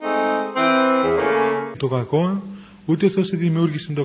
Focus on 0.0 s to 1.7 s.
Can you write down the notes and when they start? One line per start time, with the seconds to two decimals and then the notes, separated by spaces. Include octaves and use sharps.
0.02 G#3 A3 C4 D#4
0.56 E3 C4
1.03 E2
1.18 C#3 A3 A#3 C#4